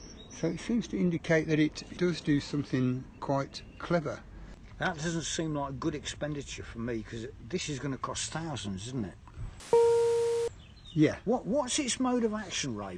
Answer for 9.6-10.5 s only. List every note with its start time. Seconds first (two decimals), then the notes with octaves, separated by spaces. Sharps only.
9.73 A#4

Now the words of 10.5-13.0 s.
Yeah. What What's its mode of action, Ray?